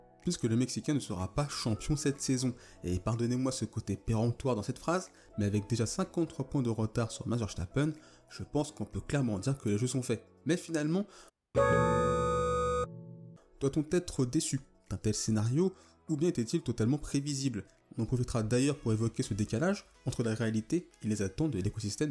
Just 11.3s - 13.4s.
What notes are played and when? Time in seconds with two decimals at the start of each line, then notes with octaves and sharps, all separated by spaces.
11.55 D2 B2 A4 B4 C#5 D#6
11.69 A#2 E3 A4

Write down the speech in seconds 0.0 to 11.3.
puisque le Mexicain ne sera pas champion cette saison. Et pardonnez-moi ce côté péremptoire dans cette phrase, mais avec déjà 53 points de retard sur Max Verstappen, je pense qu'on peut clairement dire que les jeux sont faits. Mais finalement,